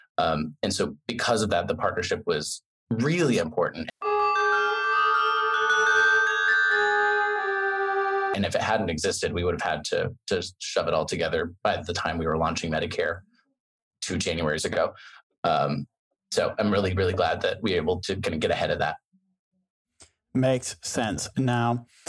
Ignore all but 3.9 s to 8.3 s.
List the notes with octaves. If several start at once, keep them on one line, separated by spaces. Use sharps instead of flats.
G#4 D6
D6
G#4 G6
F6
A4 D6
D6
D#6
F6
F6
F#6
F#6
G6
G6
G#6
A6
G#4 A6
G4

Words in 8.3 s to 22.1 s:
And if it hadn't existed, we would have had to to shove it all together by the time we were launching Medicare two Januaries ago. Um, so, I'm really, really glad that we were able to kind of get ahead of that. Makes sense. Now,